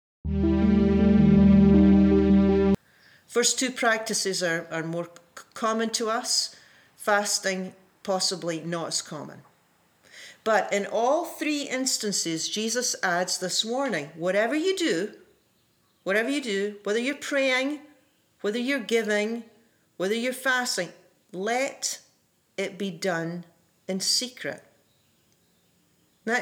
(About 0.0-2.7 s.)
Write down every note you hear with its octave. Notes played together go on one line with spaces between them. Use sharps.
D#2 G3
E4
A3
D#2
A3
D#3
D#2
D#2
D#4
D#4
G4
G3
G4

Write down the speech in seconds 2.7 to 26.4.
First two practices are, are more common to us fasting possibly not as common. But in all three instances, Jesus adds this warning whatever you do, whatever you do, whether you're praying, whether you're giving, whether you're fasting, let it be done in secret. Isn't